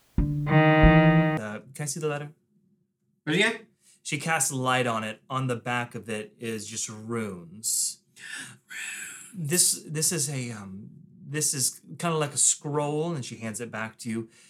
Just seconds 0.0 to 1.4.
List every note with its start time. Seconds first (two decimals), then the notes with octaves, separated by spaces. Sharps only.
0.18 D3
0.49 D#3
0.83 E3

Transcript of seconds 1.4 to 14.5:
Uh, can I see the letter? What again? She casts light on it. On the back of it is just runes. This this is a um this is kind of like a scroll, and she hands it back to you.